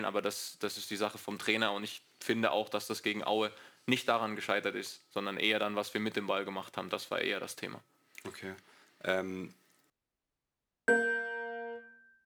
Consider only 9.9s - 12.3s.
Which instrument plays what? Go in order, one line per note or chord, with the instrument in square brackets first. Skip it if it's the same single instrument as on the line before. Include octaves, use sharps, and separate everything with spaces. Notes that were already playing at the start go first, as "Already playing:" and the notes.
[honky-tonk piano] A#3 [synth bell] G6